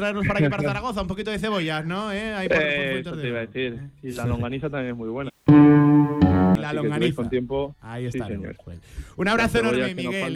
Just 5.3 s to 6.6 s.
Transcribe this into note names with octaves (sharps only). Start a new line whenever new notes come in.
D3
F#2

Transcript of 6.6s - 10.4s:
Y la longaniza. con tiempo. Ahí sí, está. señor. Un abrazo enorme, Miguel.